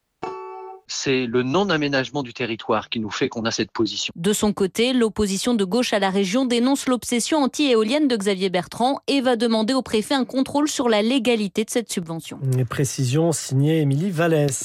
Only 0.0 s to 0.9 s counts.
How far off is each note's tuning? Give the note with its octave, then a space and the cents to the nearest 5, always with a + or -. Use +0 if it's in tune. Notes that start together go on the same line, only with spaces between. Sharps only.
F#4 +30 A4 +0